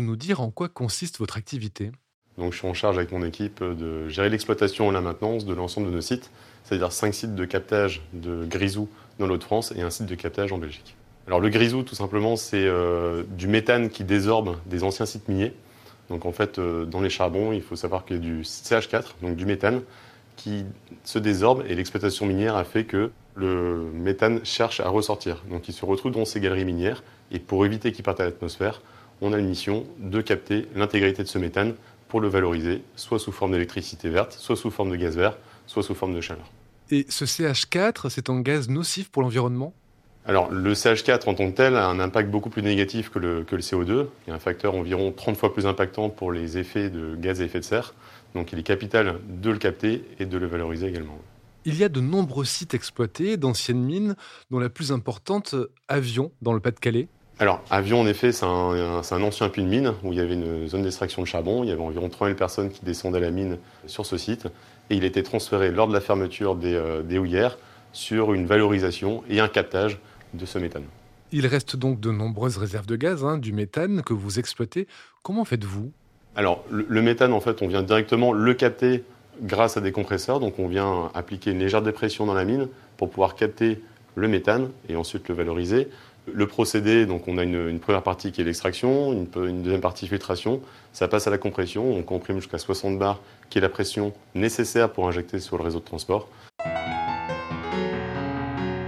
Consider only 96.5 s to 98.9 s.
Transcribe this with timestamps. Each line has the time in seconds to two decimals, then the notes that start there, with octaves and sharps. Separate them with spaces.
96.59 E5
96.65 E2
96.76 F#5
96.86 E2
96.91 G#5
97.08 E2 A5
97.29 E2 C5
97.50 E2
97.63 G#4
97.72 F#3 A4
97.93 E1
98.15 C#3
98.36 E1
98.57 F#3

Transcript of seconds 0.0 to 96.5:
nous dire en quoi consiste votre activité? Je suis en charge avec mon équipe de gérer l'exploitation et la maintenance de l'ensemble de nos sites, c'est-à-dire 5 sites de captage de grisou dans l'Hauts de France et un site de captage en Belgique. Alors le grisou, tout simplement, c'est euh, du méthane qui désorbe des anciens sites miniers. Donc en fait, euh, dans les charbons, il faut savoir qu'il y a du CH4, donc du méthane, qui se désorbe et l'exploitation minière a fait que le méthane cherche à ressortir. Donc il se retrouve dans ces galeries minières et pour éviter qu'il parte à l'atmosphère, on a une mission de capter l'intégralité de ce méthane pour le valoriser, soit sous forme d'électricité verte, soit sous forme de gaz vert, soit sous forme de chaleur. Et ce CH4, c'est un gaz nocif pour l'environnement? Alors, le CH4 en tant que tel a un impact beaucoup plus négatif que le, que le CO2. Il y a un facteur environ 30 fois plus impactant pour les effets de gaz à effet de serre. Donc, il est capital de le capter et de le valoriser également. Il y a de nombreux sites exploités d'anciennes mines, dont la plus importante, Avion, dans le Pas-de-Calais. Alors, Avion, en effet, c'est un, ancien puits de mine où il y avait une zone d'extraction de charbon. Il y avait environ 3000 personnes qui descendaient à la mine sur ce site. Et il a été transféré lors de la fermeture des, euh, des houillères sur une valorisation et un captage de ce méthane. Il reste donc de nombreuses réserves de gaz, hein, du méthane que vous exploitez. Comment faites-vous? Alors, le, méthane, en fait, on vient directement le capter grâce à des compresseurs. Donc, on vient appliquer une légère dépression dans la mine pour pouvoir capter le méthane et ensuite le valoriser. Le procédé, donc on a une, première partie qui est l'extraction, une, deuxième partie filtration. Ça passe à la compression, on comprime jusqu'à 60 bars, qui est la pression nécessaire pour injecter sur le réseau de transport.